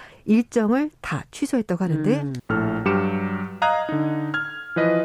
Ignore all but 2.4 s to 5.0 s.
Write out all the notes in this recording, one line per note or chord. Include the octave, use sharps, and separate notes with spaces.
A#1 A2 A4 F6
G2 F#3 G4 D6 C#7 E7
D#5 F5 A#5 D#6 F#6 G#6
D3 D#4
F6 G#6
E3 F3 B4 D#5